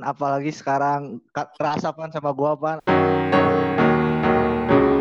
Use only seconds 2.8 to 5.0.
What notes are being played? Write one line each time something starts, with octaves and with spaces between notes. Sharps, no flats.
F#2 D#3 F#3
F#2 D#3 F#3 C#5
D#2 D#3 F#3
D#2 D#3 F#3
C#2 C#3 F#3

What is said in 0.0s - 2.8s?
Apalagi sekarang kerasa Pan sama gua, Pan.